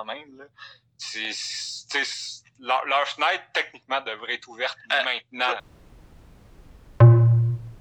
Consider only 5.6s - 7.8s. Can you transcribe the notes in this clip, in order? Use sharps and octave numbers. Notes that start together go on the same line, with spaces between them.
A#2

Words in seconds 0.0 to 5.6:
même, là. C'est, leur, leur fenêtre, techniquement, devrait être ouverte Euh, maintenant.